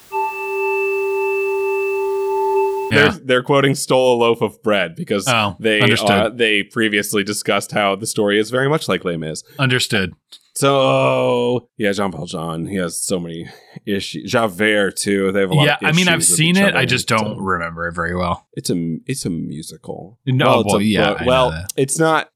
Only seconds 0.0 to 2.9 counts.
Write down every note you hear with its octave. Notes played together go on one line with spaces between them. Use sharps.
G4 A5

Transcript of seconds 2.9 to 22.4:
they're, they're quoting "stole a loaf of bread" because Oh, they understood. uh, they previously discussed how the story is very much like Les Mis. Understood. So yeah, Jean Valjean, he has so many issues. Javert too. They have a lot. Yeah, I mean, I've seen it. I just don't uh, remember it very well. It's a it's a musical. No, well, it's a yeah, book. I know well, it's not.